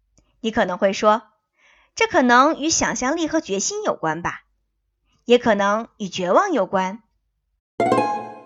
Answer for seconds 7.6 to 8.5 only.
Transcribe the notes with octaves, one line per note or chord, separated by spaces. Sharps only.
F5
F#5
C5
G#5